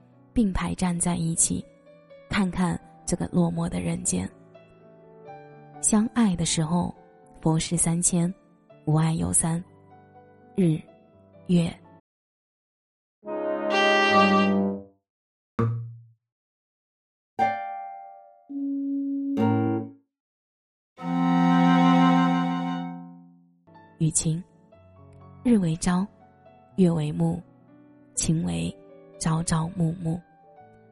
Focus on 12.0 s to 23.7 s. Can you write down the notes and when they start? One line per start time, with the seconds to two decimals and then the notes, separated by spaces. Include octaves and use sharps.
13.26 C#2 G#3 D#4
13.71 G4
14.11 G2
15.59 A#2
17.39 D5 F5 G5
18.51 C#4
19.37 A2 A#4
21.02 F3 C4 F#5 A#5